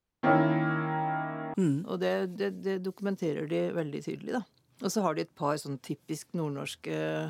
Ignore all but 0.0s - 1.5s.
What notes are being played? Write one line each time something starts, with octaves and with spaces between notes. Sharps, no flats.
D#3 A#3 C#4 E4